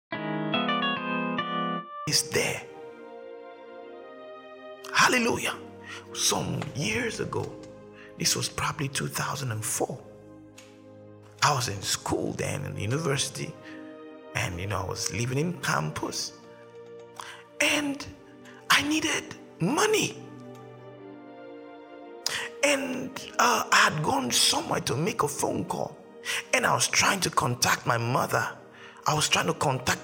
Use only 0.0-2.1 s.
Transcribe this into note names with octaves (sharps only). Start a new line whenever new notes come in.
D#3 G#3 C#4 E4
F3 G#3 B3 E5
D5
C#5
F3 G#3 B3 C5
F3 G#3 B3 D5